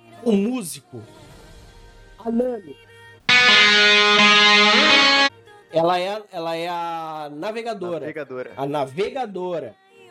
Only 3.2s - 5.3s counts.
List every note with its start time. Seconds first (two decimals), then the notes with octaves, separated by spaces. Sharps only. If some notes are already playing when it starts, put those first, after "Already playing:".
3.30 B3
3.48 G#3
4.19 G#3
4.80 D#4
4.90 C#4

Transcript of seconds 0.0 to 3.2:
O músico. A Nami.